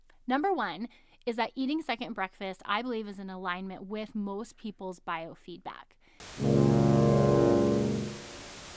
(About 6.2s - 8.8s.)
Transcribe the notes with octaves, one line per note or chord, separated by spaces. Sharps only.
C#2 F#2 A#2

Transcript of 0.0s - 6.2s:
Number one is that eating second breakfast, I believe, is in alignment with most people's biofeedback.